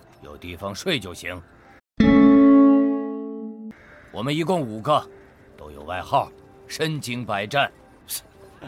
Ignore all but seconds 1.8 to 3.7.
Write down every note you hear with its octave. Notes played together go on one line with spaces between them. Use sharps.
A3 C#4